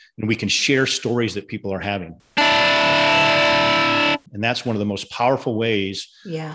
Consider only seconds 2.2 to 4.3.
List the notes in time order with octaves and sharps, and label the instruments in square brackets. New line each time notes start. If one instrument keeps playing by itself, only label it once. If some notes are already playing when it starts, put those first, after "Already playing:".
[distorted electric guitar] D4 E4